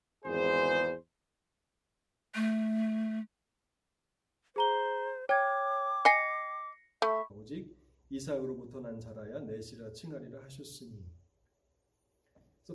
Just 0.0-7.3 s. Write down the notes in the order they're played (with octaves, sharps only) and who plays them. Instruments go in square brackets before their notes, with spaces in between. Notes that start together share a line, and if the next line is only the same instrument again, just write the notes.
[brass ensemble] G#1 E2 G#4 C5
[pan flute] A3
[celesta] G#4 A#5 G7 [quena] C5
[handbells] C#5 [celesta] G5 G#6 [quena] D6
[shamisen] D#5 G#5 [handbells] A#6 C7 C#7
[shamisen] A3 [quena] E5 [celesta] B5 C#6